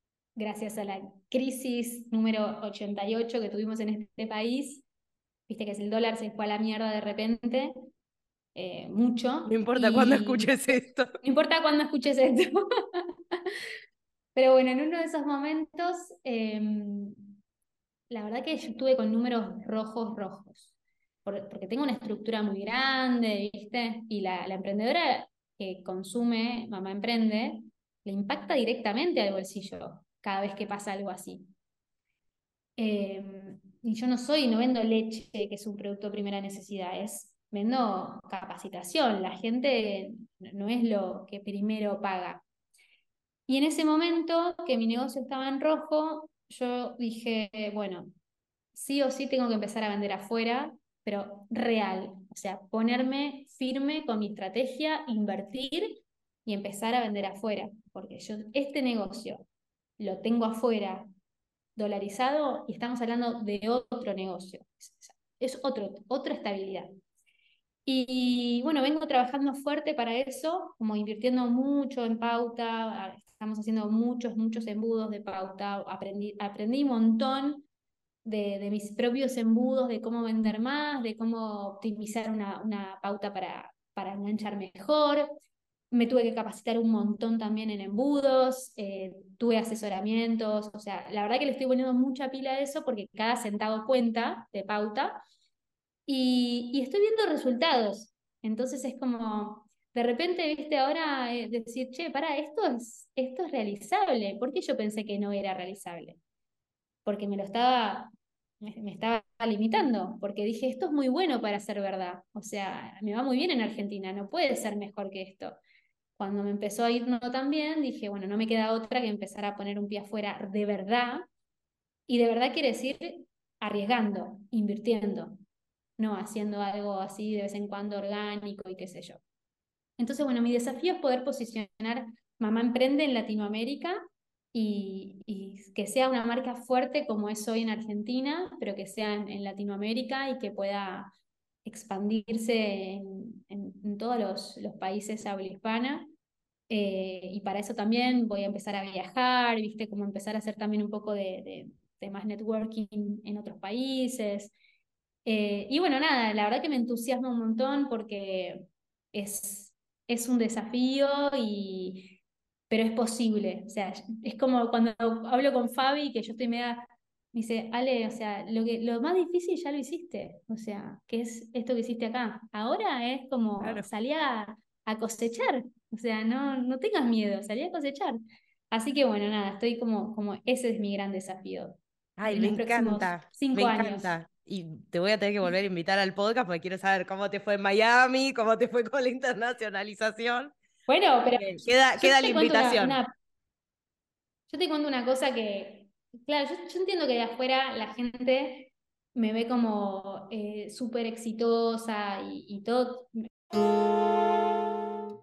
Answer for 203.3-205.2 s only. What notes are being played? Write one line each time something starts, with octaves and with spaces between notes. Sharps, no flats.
G#3 F4 A4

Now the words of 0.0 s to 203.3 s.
gracias a la crisis número 88 que tuvimos en este país, viste que el dólar se fue a la mierda de repente, eh, mucho. No importa cuándo escuches esto. No importa cuándo escuches esto. Pero bueno, en uno de esos momentos, em, la verdad que yo estuve con números rojos, rojos, porque tengo una estructura muy grande, ¿viste? Y la, la emprendedora que consume, mamá emprende, le impacta directamente al bolsillo cada vez que pasa algo así. Em, y yo no soy, no vendo leche, que es un producto de primera necesidad, es vendo capacitación. La gente no es lo que primero paga. Y en ese momento que mi negocio estaba en rojo, yo dije, bueno, sí o sí tengo que empezar a vender afuera, pero real, o sea, ponerme firme con mi estrategia, invertir y empezar a vender afuera, porque yo este negocio lo tengo afuera dolarizado y estamos hablando de otro negocio. Es otro, otra estabilidad. Y bueno, vengo trabajando fuerte para eso, como invirtiendo mucho en pauta, estamos haciendo muchos, muchos embudos de pauta, aprendí, aprendí un montón de, de, mis propios embudos, de cómo vender más, de cómo optimizar una, una pauta para, para enganchar mejor me tuve que capacitar un montón también en embudos, eh, tuve asesoramientos, o sea, la verdad que le estoy poniendo mucha pila a eso porque cada centavo cuenta de pauta y, estoy viendo resultados. Entonces es como, de repente, viste, ahora eh, decir, che, para, esto es, esto es realizable. ¿Por qué yo pensé que no era realizable? Porque me lo estaba, me estaba limitando, porque dije, esto es muy bueno para ser verdad. O sea, me va muy bien en Argentina, no puede ser mejor que esto. Cuando me empezó a ir no tan bien, dije, bueno, no me queda otra que empezar a poner un pie afuera de verdad. Y de verdad quiere decir arriesgando, invirtiendo, no haciendo algo así de vez en cuando orgánico y qué sé yo. Entonces, bueno, mi desafío es poder posicionar Mamá Emprende en Latinoamérica y, que sea una marca fuerte como es hoy en Argentina, pero que sea en, Latinoamérica y que pueda expandirse en, todos los, los, países habla hispana. Eh, y para eso también voy a empezar a viajar, ¿viste? Como empezar a hacer también un poco de, de, más networking en otros países. Eh, y bueno, nada, la verdad que me entusiasma un montón porque es, es un desafío y, pero es posible. O sea, es como cuando hablo con Fabi, que yo estoy media Me dice, Ale, o sea, lo, que, lo más difícil ya lo hiciste, o sea, que es esto que hiciste acá. Ahora es como salir a, cosechar, o sea, no, no tengas miedo, salí a cosechar. Así que bueno, nada, estoy como, como ese es mi gran desafío. Ay, me encanta, me encanta. Y te voy a tener que volver a invitar al podcast porque quiero saber cómo te fue en Miami, cómo te fue con la internacionalización. Bueno, pero queda, queda la invitación. yo te cuento una cosa que, claro, yo, entiendo que de afuera la gente me ve como eh, súper exitosa y, todo,